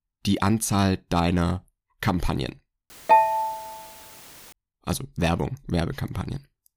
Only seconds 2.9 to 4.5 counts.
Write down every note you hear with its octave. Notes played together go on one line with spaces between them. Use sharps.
E5 A5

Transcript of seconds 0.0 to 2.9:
die Anzahl deiner Kampagnen.